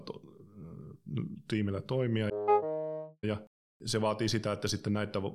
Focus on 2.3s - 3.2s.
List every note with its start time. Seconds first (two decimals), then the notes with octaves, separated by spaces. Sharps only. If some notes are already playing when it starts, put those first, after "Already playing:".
Already playing: G#2
2.47 G#4
2.62 D#3